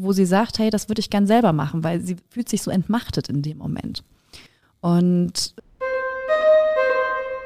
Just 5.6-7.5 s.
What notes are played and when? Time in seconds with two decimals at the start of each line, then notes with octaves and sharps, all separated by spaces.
5.81 C5
6.29 D#5
6.77 C5